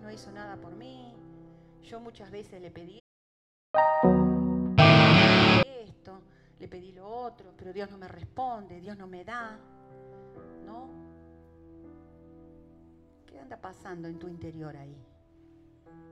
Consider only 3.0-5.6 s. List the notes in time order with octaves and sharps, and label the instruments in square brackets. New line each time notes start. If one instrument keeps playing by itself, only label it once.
[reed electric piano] D#5 G5 A#5
D#2 F#3 B3
[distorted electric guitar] A2 D#3 [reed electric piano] E5 G5 D6
[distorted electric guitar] A2 F#3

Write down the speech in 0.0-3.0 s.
no hizo nada por mí, yo muchas veces le pedí